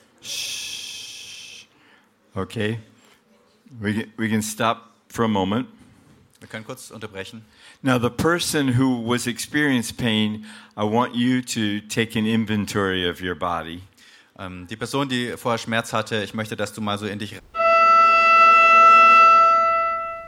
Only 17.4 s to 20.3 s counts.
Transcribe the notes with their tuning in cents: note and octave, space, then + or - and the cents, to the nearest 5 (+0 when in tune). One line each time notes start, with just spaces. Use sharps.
E5 +15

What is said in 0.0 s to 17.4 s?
Shh. Okay. We we can stop for a moment. Wir können kurz unterbrechen. Now, the person who was experiencing pain, I want you to take an inventory of your body. Ähm, die Person, die vorher Schmerz hatte, ich möchte, dass du mal so in dich